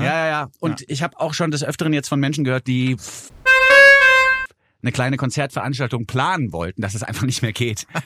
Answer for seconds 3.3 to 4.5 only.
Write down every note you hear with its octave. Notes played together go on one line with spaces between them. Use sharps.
C5
C5
C#5
C5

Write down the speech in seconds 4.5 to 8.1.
eine kleine Konzertveranstaltung planen wollten, dass es einfach nicht mehr geht.